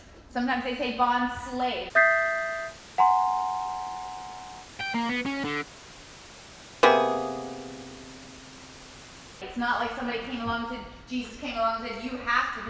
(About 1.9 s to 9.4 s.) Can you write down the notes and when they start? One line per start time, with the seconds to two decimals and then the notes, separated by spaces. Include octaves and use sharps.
1.95 E5 D#6 G6 A6 B6 C7
2.98 F#5 G#5 A#5 C6
4.81 G5
4.95 A#3
5.09 B3
5.25 C#4
5.44 D3
6.83 C3 A#3 B3 G#4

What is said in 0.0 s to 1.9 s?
Sometimes they say bond slave.